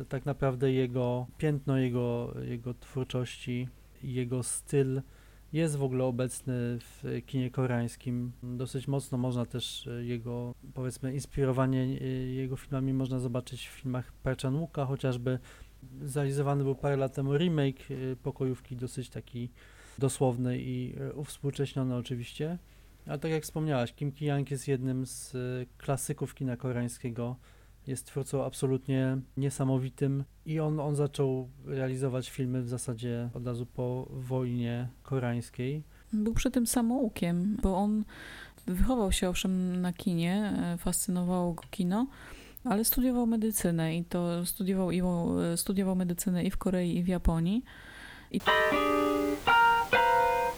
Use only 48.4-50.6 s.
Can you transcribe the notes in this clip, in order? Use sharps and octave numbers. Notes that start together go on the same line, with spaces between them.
G4 A4 D#5 B5 C6
D4 G4 G#4
A#4 G5 A#5 F6
B4 C5 F5 A#5 B5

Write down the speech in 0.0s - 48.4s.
tak naprawdę jego piętno, jego, jego twórczości, jego styl jest w ogóle obecny w kinie koreańskim. Dosyć mocno można też e, jego, powiedzmy, inspirowanie e, jego filmami można zobaczyć w filmach Park Chan-wooka, chociażby zrealizowany był parę lat temu remake e, Pokojówki, dosyć taki dosłowny i uwspółcześniony oczywiście. Ale tak jak wspomniałaś, Kim Ki-young jest jednym z klasyków kina koreańskiego, jest twórcą absolutnie niesamowitym i on, on zaczął realizować filmy w zasadzie od razu po wojnie koreańskiej. Był przy tym samoukiem, bo on wychował się owszem na kinie, e, fascynowało go kino, ale studiował medycynę i to studiował, i, e, studiował medycynę i w Korei, i w Japonii. I